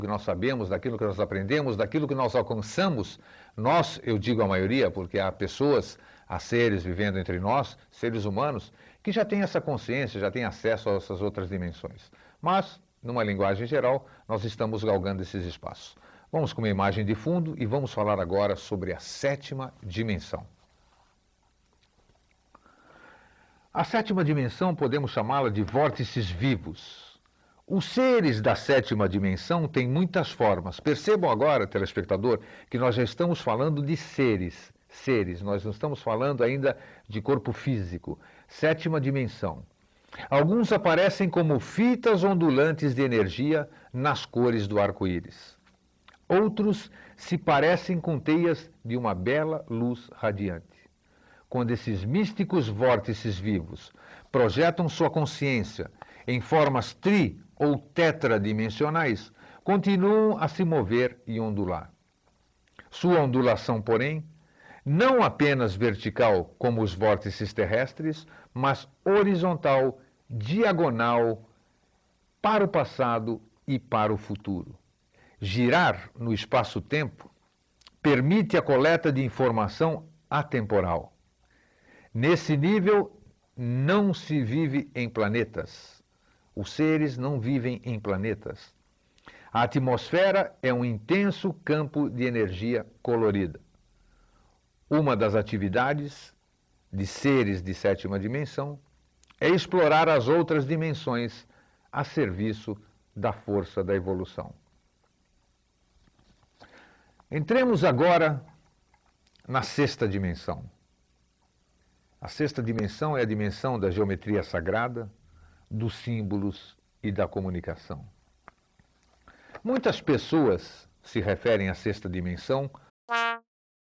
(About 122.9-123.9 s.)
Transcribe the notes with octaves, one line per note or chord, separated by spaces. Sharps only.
A#3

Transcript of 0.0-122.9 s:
que nós sabemos, daquilo que nós aprendemos, daquilo que nós alcançamos, nós, eu digo a maioria, porque há pessoas, há seres vivendo entre nós, seres humanos, que já têm essa consciência, já têm acesso a essas outras dimensões. Mas, numa linguagem geral, nós estamos galgando esses espaços. Vamos com uma imagem de fundo e vamos falar agora sobre a sétima dimensão. A sétima dimensão podemos chamá-la de vórtices vivos. Os seres da sétima dimensão têm muitas formas. Percebam agora, telespectador, que nós já estamos falando de seres. Seres, nós não estamos falando ainda de corpo físico. Sétima dimensão. Alguns aparecem como fitas ondulantes de energia nas cores do arco-íris. Outros se parecem com teias de uma bela luz radiante quando esses místicos vórtices vivos projetam sua consciência em formas tri ou tetradimensionais, continuam a se mover e ondular. Sua ondulação, porém, não apenas vertical como os vórtices terrestres, mas horizontal, diagonal, para o passado e para o futuro. Girar no espaço-tempo permite a coleta de informação atemporal Nesse nível, não se vive em planetas. Os seres não vivem em planetas. A atmosfera é um intenso campo de energia colorida. Uma das atividades de seres de sétima dimensão é explorar as outras dimensões a serviço da força da evolução. Entremos agora na sexta dimensão. A sexta dimensão é a dimensão da geometria sagrada, dos símbolos e da comunicação. Muitas pessoas se referem à sexta dimensão